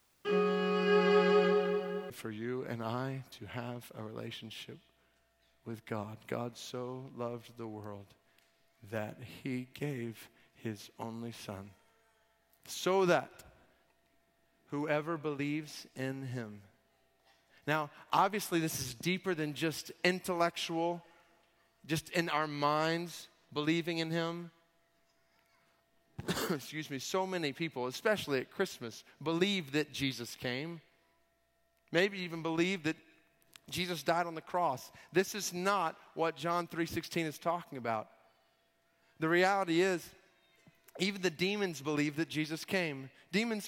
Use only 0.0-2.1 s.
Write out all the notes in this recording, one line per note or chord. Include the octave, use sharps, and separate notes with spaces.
F#3 G#4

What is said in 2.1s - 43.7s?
for you and I to have a relationship with God. God so loved the world that he gave his only Son, so that whoever believes in him. Now, obviously, this is deeper than just intellectual, just in our minds believing in him. Excuse me, so many people, especially at Christmas, believe that Jesus came. Maybe even believe that Jesus died on the cross. This is not what John 3:16 is talking about. The reality is even the demons believe that Jesus came. Demons